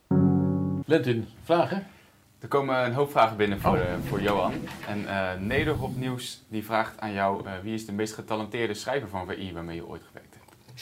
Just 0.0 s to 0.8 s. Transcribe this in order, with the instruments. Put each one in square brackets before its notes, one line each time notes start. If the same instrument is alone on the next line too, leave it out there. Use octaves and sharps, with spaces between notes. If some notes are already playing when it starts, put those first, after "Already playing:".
[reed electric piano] G2 D3 F#3 C#4